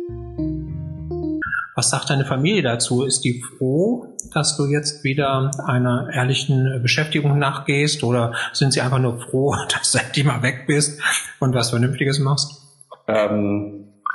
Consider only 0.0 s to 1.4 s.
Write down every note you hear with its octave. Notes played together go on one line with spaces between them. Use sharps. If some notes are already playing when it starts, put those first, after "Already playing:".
Already playing: F4
C2 A#2
C2 C3 D#3 D#4
F2 C3 D#3
D#2 D#3
F4
D#4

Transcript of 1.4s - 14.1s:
was sagt deine Familie dazu? Ist die froh, dass du jetzt wieder einer ehrlichen Beschäftigung nachgehst oder sind sie einfach nur froh, dass du endlich mal weg bist und was Vernünftiges machst? Ähm,